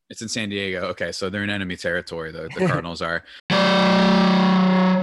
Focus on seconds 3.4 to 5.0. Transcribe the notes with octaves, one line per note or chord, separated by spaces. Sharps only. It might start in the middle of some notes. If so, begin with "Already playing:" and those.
F#3 D5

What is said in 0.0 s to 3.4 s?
It's in San Diego. Okay, so they're in enemy territory. though. the Cardinals are.